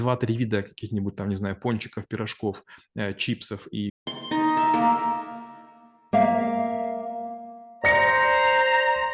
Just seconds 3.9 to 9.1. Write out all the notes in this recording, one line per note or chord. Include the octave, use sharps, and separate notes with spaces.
C6
D#4
E5
A#3
A#3 E5 F5
C5 D5 A#5 A#6 C#7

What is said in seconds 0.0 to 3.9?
2-3 вида каких-нибудь там, не знаю, пончиков, пирожков, э, чипсов и